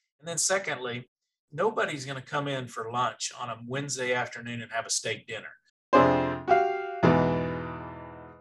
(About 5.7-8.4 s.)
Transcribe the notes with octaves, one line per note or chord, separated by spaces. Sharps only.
F2 C3 D4 G#4 C5
F#4 G4 F5
E2 G#2 B2 E3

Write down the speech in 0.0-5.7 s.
And then, secondly, nobody's going to come in for lunch on a Wednesday afternoon and have a steak dinner.